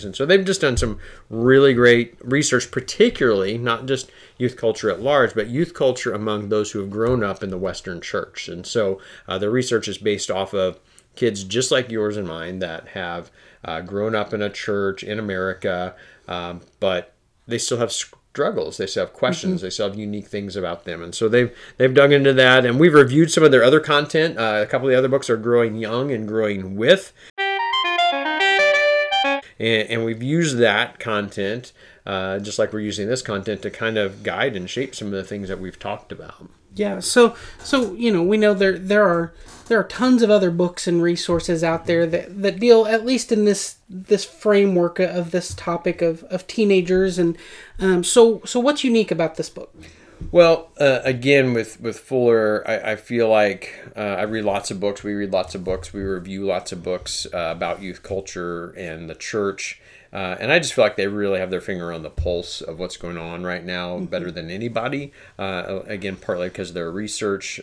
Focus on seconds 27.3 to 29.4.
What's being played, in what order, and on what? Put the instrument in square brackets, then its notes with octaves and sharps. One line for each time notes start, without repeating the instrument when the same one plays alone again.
[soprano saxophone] G4
A#5
C6
F4
F5
C#4
D#4
G4
D5
D5
G5
C#4